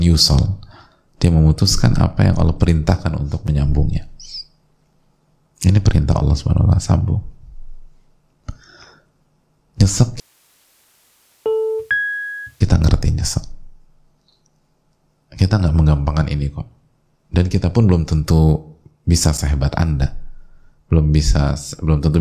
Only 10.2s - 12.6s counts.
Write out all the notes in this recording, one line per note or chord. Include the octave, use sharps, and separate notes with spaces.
A4
G#6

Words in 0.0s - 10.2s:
yusal dia memutuskan apa yang Allah perintahkan untuk menyambungnya. Ini perintah Allah taala sambung. Nyesek